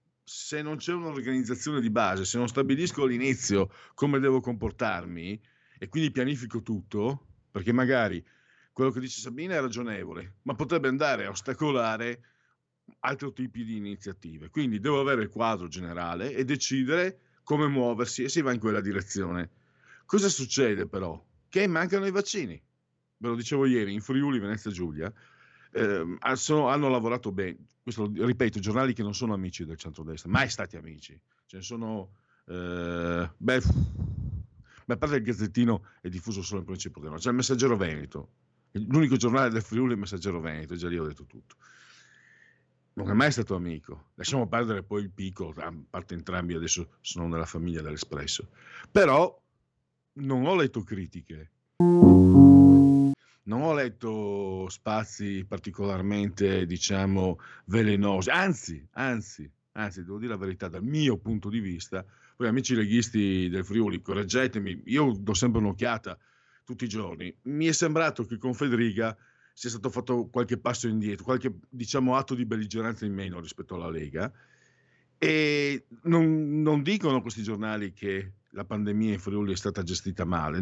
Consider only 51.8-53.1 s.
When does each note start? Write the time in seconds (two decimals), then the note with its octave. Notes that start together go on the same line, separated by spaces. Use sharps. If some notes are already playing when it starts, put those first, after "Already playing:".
Already playing: F3
52.02 F#2
52.34 C#3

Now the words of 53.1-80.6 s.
non ho letto spazi particolarmente, diciamo, velenosi, anzi, anzi, anzi, devo dire la verità, dal mio punto di vista, poi amici leghisti del Friuli, correggetemi, io do sempre un'occhiata tutti i giorni, mi è sembrato che con Federica sia stato fatto qualche passo indietro, qualche diciamo, atto di belligeranza in meno rispetto alla Lega. E non, non, dicono questi giornali che la pandemia in Friuli è stata gestita male,